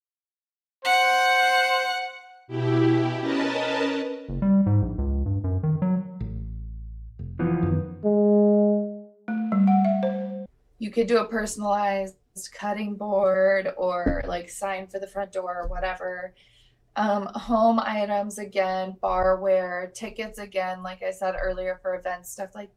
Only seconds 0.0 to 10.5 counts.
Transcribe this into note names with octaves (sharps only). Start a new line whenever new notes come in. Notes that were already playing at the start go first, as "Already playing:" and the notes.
C5 F#5
B2 E4 G4
C#4 A#4 B4 D#5 A5
F#1
G3
G#2
A#1
C#2
G2
F#2
D#3
F#3
A1
F1
E3 F3 B3
F#2 D#3
G#3
A3
G3
F#5
E5
C5